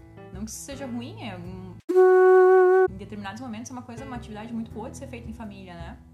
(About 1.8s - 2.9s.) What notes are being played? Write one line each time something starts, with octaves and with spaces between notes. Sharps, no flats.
E4
F#4